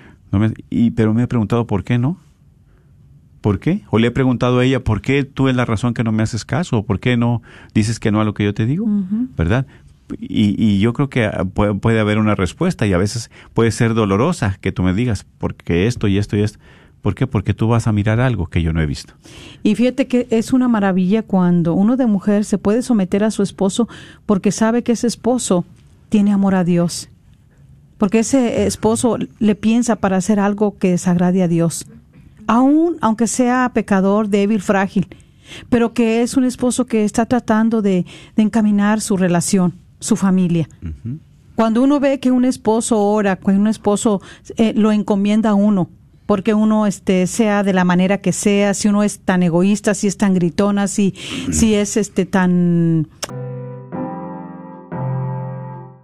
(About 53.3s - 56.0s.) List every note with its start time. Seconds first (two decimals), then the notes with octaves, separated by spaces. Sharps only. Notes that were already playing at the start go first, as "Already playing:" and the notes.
Already playing: C3 G3 B3
53.92 F2 D#3 G3 C4
54.92 F2 C3 G3